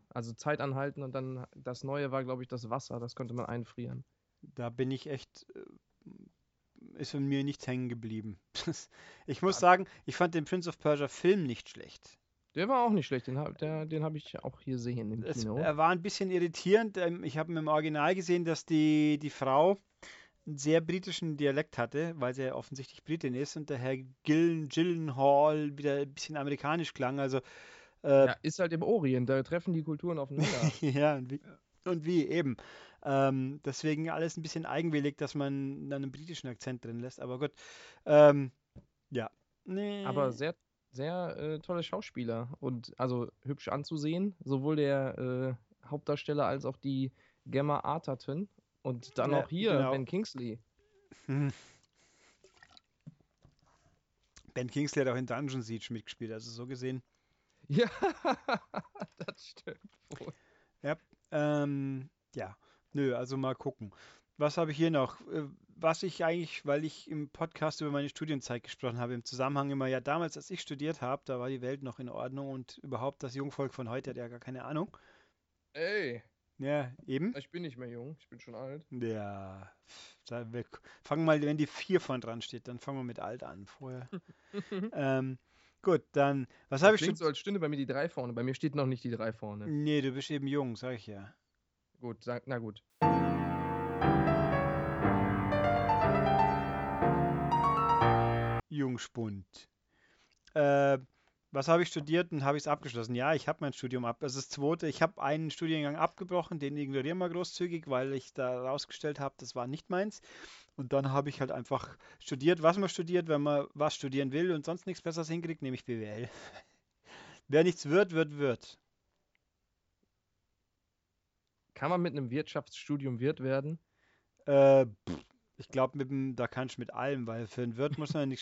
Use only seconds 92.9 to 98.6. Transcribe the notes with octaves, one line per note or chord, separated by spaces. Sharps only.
F2 C#3 E3 A#3 A5
E1 D2 C#3 E3 G3 G5
E5
C#5
A1 G2 D3 G3 A#3
D5
F5
F5
A5
C#2 C#3 G3 E5
E5
G5
A5
D2 C#3 F3 A#3
A#5
C#6
E6
A#5
A#1 A#2 F3 A#3 G5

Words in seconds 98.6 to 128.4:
Jungspund. Äh, was habe ich studiert und habe ich es abgeschlossen? Ja, ich habe mein Studium ab. Das ist das zweite. Ich habe einen Studiengang abgebrochen, den ignorieren wir großzügig, weil ich da rausgestellt habe, das war nicht meins. Und dann habe ich halt einfach studiert, was man studiert, wenn man was studieren will und sonst nichts Besseres hinkriegt, nämlich BWL. Wer nichts wird, wird, wird. Kann man mit einem Wirtschaftsstudium Wirt werden? Äh, ich glaube, da kannst du mit allem, weil für einen Wirt muss man ja nicht